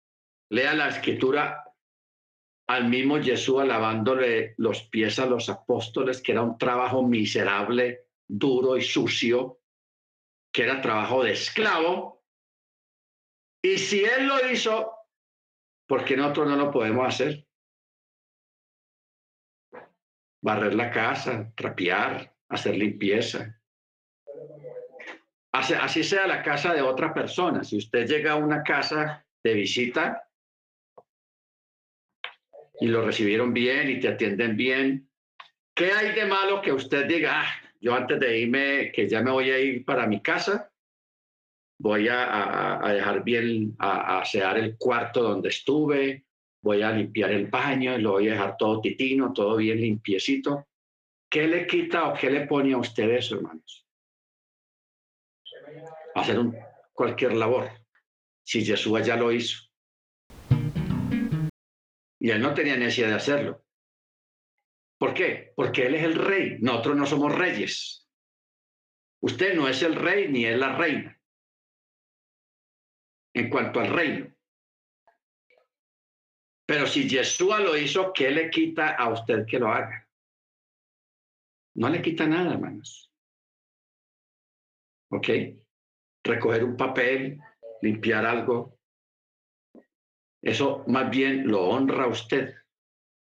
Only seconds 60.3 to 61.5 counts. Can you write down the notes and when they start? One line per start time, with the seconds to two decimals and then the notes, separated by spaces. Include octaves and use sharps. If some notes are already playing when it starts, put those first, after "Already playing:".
60.50 A#2 D3 D#3 A#3
60.75 D2 D#3 F#3
60.90 D#1 G#1 F#2 B2
61.11 G#3 A#3 B3 C#4
61.31 D3 D#3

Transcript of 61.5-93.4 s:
Y él no tenía necesidad de hacerlo. ¿Por qué? Porque él es el rey, nosotros no somos reyes. Usted no es el rey ni es la reina. En cuanto al reino. Pero si Yeshua lo hizo, ¿qué le quita a usted que lo haga? No le quita nada, hermanos. ¿Ok? Recoger un papel, limpiar algo. Eso más bien lo honra a usted.